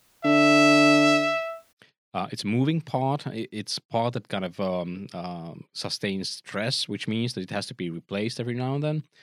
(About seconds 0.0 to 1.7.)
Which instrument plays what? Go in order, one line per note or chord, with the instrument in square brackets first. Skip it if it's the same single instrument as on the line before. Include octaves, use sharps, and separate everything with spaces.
[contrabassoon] D3 [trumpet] E5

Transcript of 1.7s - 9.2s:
uh, it's a moving part. It's part that kind of um, um, sustains stress, which means that it has to be replaced every now and then.